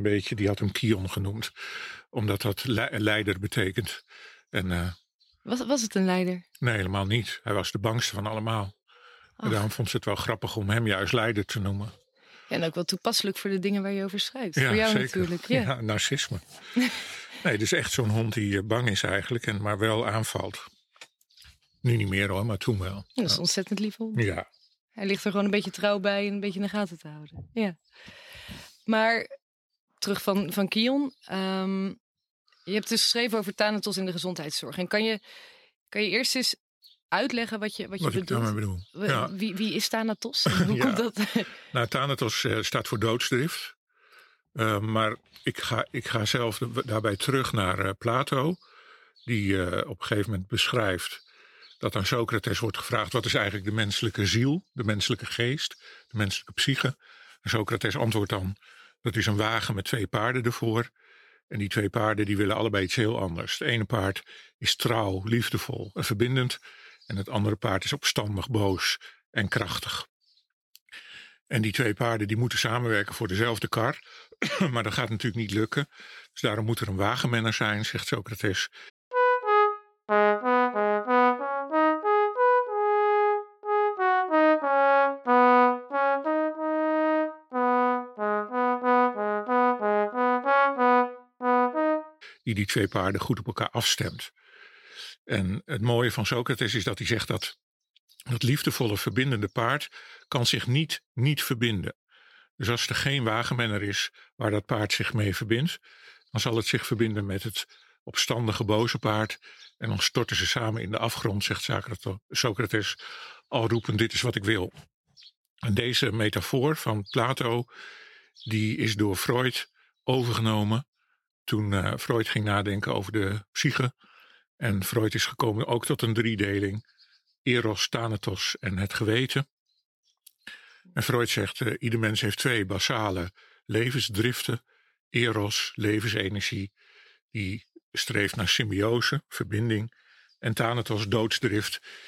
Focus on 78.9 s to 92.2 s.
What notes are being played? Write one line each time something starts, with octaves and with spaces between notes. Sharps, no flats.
B4
G#4
G#3
B3
G#3
B3
C#4
D#4
G#4
B4
G#4
G#4
F#4
D#4
C#4
B3
C#4
D#4
D#4
B3
G#3
B3
B3
G#3
B3
G#3
B3
C#4
B3
B3
D#4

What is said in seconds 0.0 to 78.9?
beetje, die had hem Kion genoemd. Omdat dat le- leider betekent. En eh, Was, was het een leider? nee, helemaal niet. Hij was de bangste van allemaal. En daarom vond ze het wel grappig om hem juist leider te noemen. Ja, en ook wel toepasselijk voor de dingen waar je over schrijft. voor jou natuurlijk. Ja. Ja, narcisme. nee, dus echt zo'n hond die eh, bang is eigenlijk, en maar wel aanvalt. Nu niet meer hoor, maar toen wel. Dat is ontzettend lief. Ja, Hij ligt er gewoon een beetje trouw bij en een beetje in de gaten te houden. Ja. Maar terug van, van Kion. ehm, je hebt dus geschreven over Thanatos in de gezondheidszorg. En kan je, kan je eerst eens uitleggen wat je, wat je wat ik bedoelt? daarmee bedoel. Ja. Wie, wie is Thanatos? Hoe Ja. komt dat? Nou, Thanatos eh, staat voor doodsdrift. Eh, maar ik ga, ik ga zelf daarbij terug naar eh, Plato. Die op een gegeven moment beschrijft dat aan Socrates wordt gevraagd: wat is eigenlijk de menselijke ziel, de menselijke geest, de menselijke psyche? En Socrates antwoordt dan: dat is een wagen met twee paarden ervoor. En die twee paarden die willen allebei iets heel anders. Het ene paard is trouw, liefdevol en verbindend. En het andere paard is opstandig, boos en krachtig. En die twee paarden die moeten samenwerken voor dezelfde kar. maar dat gaat natuurlijk niet lukken. Dus daarom moet er een wagenmenner zijn, zegt Socrates,